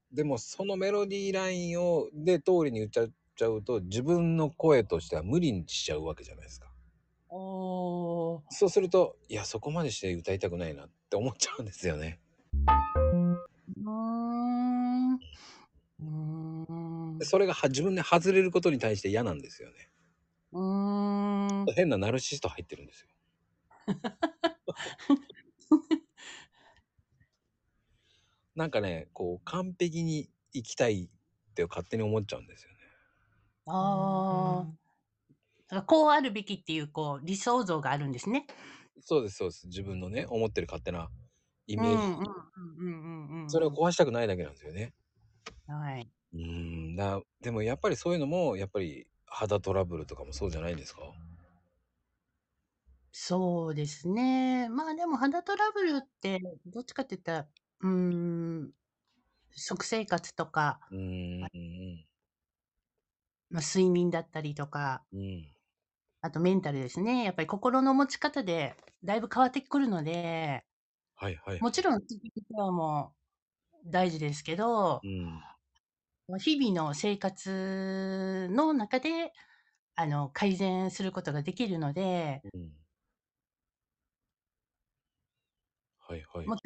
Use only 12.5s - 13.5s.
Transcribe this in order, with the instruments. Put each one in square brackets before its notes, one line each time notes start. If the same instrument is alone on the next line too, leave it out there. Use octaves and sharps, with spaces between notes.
[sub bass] C#2
[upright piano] A5 D#6
[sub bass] D#2 [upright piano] C5
[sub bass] F3